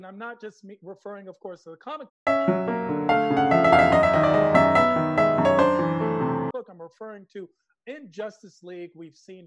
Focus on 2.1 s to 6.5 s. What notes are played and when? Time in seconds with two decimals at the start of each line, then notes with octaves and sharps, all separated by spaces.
2.27 C#4 E5
2.48 F#3
2.68 A#3
2.89 D3
3.09 A3 F5
3.30 C#3
3.37 F#5
3.51 F3 E5
3.64 E5
3.72 E2 F5
3.79 E5
3.92 F#2 D#5
4.03 E5
4.13 D#3 D#5
4.23 D5
4.34 G#3 D#5
4.55 F#2 E5
4.75 B3 E5
4.96 D#3
5.18 G#3 E5
5.38 F#2
5.45 C#5
5.58 D4 C5
5.79 E3
6.00 A3
6.20 C3